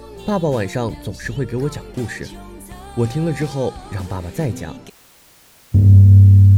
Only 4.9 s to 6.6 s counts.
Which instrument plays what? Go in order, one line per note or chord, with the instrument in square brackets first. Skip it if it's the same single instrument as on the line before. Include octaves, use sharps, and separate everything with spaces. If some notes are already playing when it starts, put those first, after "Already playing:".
[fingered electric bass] G2 A#3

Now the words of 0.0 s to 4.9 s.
爸爸晚上总是会给我讲故事，我听了之后让爸爸再讲，